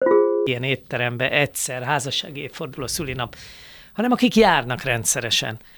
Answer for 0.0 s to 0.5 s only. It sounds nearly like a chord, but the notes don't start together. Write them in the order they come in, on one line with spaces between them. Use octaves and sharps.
C5 F4 G#4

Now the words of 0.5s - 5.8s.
ilyen étterembe egyszer, házassági évforduló, szülinap, hanem akik járnak rendszeresen.